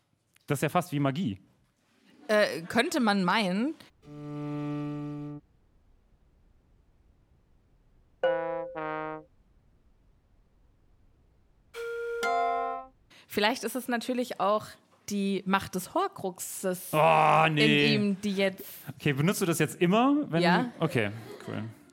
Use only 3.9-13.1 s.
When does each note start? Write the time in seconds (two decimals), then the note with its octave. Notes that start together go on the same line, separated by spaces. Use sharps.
4.08 D3
8.23 E3 C5
8.75 D#3
11.75 A#4
12.23 C4 F5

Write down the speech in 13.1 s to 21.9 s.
vielleicht ist es natürlich auch die Macht des Horcruxes Oh, nee. in ihm, die jetzt. Okay, benutzt du das jetzt immer? Ja. Okay, cool.